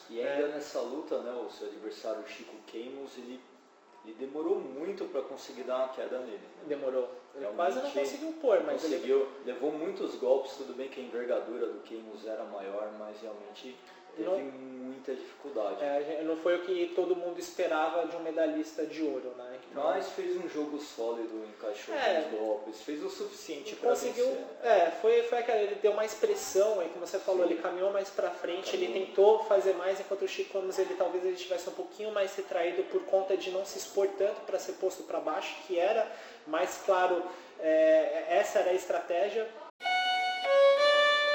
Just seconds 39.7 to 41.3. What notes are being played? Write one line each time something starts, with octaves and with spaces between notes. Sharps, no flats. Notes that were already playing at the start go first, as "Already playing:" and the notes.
F#5
C#5
D5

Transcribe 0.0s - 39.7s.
E ainda né? nessa luta, né, o seu adversário Chico Queimos, ele e demorou muito para conseguir dar uma queda nele. Né? Demorou. Ele quase não conseguiu pôr, mas conseguiu. Ele... Levou muitos golpes, tudo bem que a envergadura do Queimus era maior, mas realmente teve não, muita dificuldade. É, não foi o que todo mundo esperava de um medalhista de ouro, né? Então, Mas fez um jogo sólido, encaixou é, os golpes, fez o suficiente para conseguiu. Vencer. É, foi, foi aquela, ele deu mais pressão, aí como você falou, Sim. ele caminhou mais para frente, Caminho. ele tentou fazer mais, enquanto o Chico Gomes, ele talvez ele tivesse um pouquinho mais retraído por conta de não se expor tanto para ser posto para baixo, que era mais claro, é, essa era a estratégia